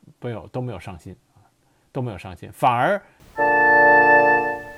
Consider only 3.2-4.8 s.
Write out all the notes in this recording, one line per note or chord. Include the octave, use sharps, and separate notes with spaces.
A#2 D3 A5